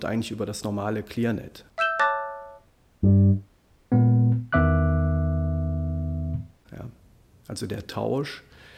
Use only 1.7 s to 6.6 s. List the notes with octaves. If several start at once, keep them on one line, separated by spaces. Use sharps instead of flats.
E5 E6 G6 E7 G7
C#5 A5 D6 F#6 A6 A#6
G2
A#2 G#3 B3
E2 D#3 B3 E5 D6 F#6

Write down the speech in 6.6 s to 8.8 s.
Ja. Also der Tausch